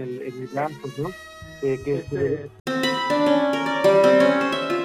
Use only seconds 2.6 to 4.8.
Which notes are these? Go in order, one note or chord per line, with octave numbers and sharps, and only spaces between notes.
C4
B5
D4
C#4
A#4
D5
G3
C4
C#4
C5
E5
F4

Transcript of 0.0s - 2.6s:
el, en el ¿no? Eh, que, este